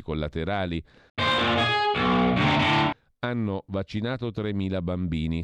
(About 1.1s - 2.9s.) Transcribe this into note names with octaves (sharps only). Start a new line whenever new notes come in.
A#2 C5
A#2
G#4
B1
D2 C3
A2 D3